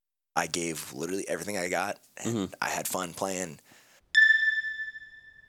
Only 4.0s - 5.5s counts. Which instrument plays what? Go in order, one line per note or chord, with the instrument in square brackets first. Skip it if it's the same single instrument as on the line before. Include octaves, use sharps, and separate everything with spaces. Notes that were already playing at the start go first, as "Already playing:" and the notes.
[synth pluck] A6